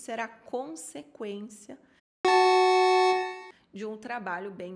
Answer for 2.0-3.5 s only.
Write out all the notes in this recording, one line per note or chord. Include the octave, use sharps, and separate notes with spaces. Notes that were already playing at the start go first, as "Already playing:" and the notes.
F#4 A5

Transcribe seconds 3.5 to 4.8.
de um trabalho bem